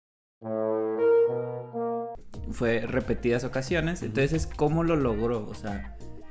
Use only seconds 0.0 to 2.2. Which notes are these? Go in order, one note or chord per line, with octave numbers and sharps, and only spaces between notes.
A2
A#4
B2
A#3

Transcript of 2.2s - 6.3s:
fue repetidas ocasiones, entonces es cómo lo logró, o sea,